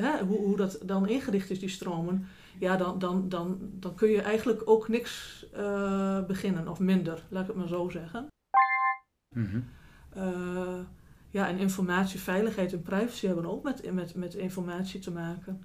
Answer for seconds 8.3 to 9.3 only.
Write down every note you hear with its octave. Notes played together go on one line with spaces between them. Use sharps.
G5 C6 A6 C7